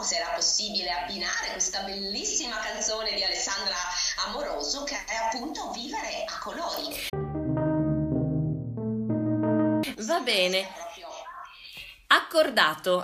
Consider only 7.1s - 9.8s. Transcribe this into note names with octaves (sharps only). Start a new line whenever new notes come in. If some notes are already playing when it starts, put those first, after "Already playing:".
D2 G4
D#4
C3 D#3
D#4
D2
C3 D#3
A#2
A3
A#2 D#4
D#4
A3 D#4
D#4